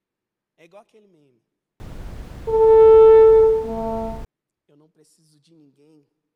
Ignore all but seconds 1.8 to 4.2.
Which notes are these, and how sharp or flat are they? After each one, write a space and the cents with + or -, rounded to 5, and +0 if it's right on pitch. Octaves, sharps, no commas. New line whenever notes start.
A4 +10
A3 +35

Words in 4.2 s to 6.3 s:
Eu não preciso de ninguém.